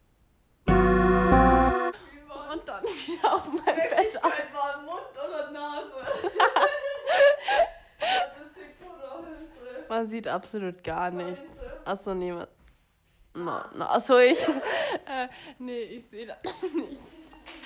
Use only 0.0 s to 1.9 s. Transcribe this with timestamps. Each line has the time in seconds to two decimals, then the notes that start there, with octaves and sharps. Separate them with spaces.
0.68 G#1 F#3 B3 F4 F#4
1.31 A#1 C4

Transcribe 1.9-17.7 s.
Und dann wieder auf mein Bett. Wirklichkeit war Mund oder Nase. das aus. Man sieht absolut gar nichts. Achso, niemand. No, no. Achso, ich. äh, nee, ich sehe das nicht.